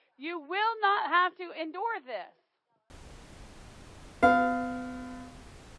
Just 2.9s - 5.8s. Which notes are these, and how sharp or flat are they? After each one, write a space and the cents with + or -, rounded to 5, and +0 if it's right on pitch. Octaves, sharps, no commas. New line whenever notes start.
B3 +40 F5 +0